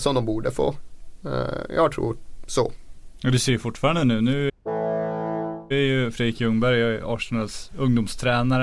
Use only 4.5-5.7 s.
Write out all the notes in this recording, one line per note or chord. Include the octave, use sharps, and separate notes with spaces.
A2 E3